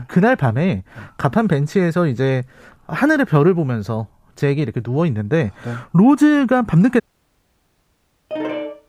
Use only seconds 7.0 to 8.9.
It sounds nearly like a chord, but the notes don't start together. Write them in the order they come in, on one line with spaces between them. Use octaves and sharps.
D#5 D#4 A4 C5 D5